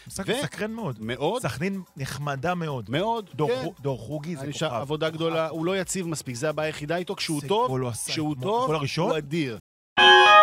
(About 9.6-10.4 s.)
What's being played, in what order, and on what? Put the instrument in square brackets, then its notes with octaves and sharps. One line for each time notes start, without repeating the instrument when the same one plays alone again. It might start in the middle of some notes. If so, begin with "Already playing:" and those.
[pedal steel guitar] F#4 C5 [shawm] G#5
[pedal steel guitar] D#5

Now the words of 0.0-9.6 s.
משחק ו... מאוד. מאוד. סכנין נחמדה מאוד. מאוד, דור, כן. דור חוגי זה כוכב. עבודה גדולה, הוא לא יציב מספיק, זה הבעיה היחידה איתו. כשהוא טוב, כשהוא טוב, הוא אדיר.